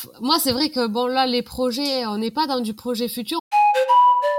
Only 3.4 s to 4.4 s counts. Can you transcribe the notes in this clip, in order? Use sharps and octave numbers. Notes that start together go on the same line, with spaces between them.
G#5
C5
B5
D5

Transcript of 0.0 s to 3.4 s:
moi c'est vrai que bon là les projets on n'est pas dans du projet futur